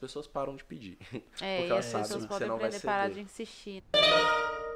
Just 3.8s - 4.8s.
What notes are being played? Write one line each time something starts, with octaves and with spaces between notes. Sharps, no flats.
D5
D#5
A#4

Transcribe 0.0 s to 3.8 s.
pessoas param de pedir. É, porque e elas as sabem pessoas que você podem não vai aprender a parar de ceder. insistir,